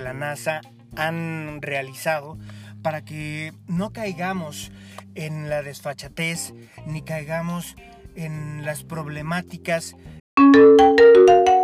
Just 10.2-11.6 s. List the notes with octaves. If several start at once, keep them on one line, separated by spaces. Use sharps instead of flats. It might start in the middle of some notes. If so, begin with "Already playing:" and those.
C#4
A4
G5
A#4
F#4
F5
F#5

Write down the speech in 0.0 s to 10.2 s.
la NASA han realizado para que no caigamos en la desfachatez ni caigamos en las problemáticas